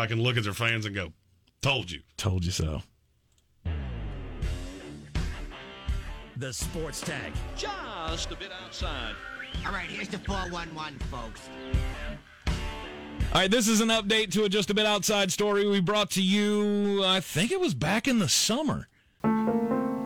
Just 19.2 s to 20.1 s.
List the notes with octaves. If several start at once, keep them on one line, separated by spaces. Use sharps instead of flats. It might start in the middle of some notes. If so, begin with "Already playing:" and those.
A3
A#3
C4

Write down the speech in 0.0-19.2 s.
I can look at their fans and go, told you. Told you so. The Sports Tag. just a bit outside. All right, here's the 411, folks. All right, this is an update to a just a bit outside story we brought to you. I think it was back in the summer